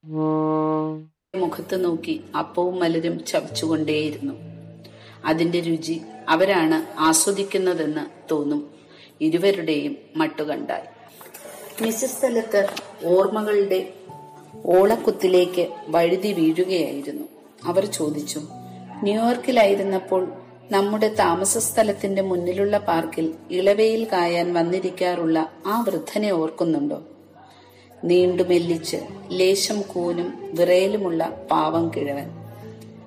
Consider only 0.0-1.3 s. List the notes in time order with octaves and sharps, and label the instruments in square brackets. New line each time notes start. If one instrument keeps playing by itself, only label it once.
[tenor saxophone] D#3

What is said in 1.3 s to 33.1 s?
മുഖത്ത് നോക്കി അപ്പവും മലരും ചവച്ചുകൊണ്ടേയിരുന്നു. അതിന്റെ രുചി അവരാണ് ആസ്വദിക്കുന്നതെന്ന് തോന്നും. ഇരുവരുടെയും മട്ടുകണ്ടായി മിസസ് സ്ഥലത്ത് ഓർമ്മകളുടെ ഓളക്കുത്തിലേക്ക് വഴുതി വീഴുകയായിരുന്നു. അവർ ചോദിച്ചു ന്യൂയോർക്കിലായിരുന്നപ്പോൾ നമ്മുടെ താമസ സ്ഥലത്തിന്റെ മുന്നിലുള്ള പാർക്കിൽ ഇളവയിൽ കായാൻ വന്നിരിക്കാറുള്ള ആ വൃദ്ധനെ ഓർക്കുന്നുണ്ടോ? നീണ്ടുമെല്ലിച്ച് ലേശം കൂനും വിറയലുമുള്ള പാവം കിഴവൻ.